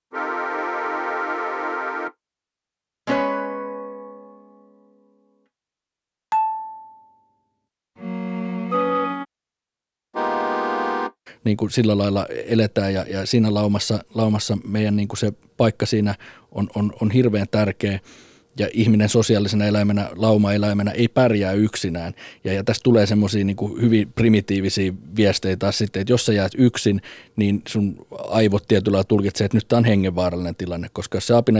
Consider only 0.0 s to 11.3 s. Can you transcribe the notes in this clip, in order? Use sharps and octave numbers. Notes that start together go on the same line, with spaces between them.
C4 D#4 F4 G4 A4 A#4
G#3 B3 C#4 A#4 B4 C#5
A5
F#3 A#3
C#4 B4 D#6
G#3 A#3 B3 D#4 F4 G4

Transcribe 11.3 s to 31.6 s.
niin kuin sillä lailla eletään ja, ja siinä laumassa, laumassa meidän niin kuin se paikka siinä on, on, on hirveän tärkeä. Ja ihminen sosiaalisena eläimenä, lauma-eläimenä ei pärjää yksinään. Ja, ja tästä tulee semmoisia niin hyvin primitiivisiä viestejä taas sitten, että jos sä jäät yksin, niin sun aivot tietyllä tulkitsee, että nyt tämä on hengenvaarallinen tilanne, koska jos se apina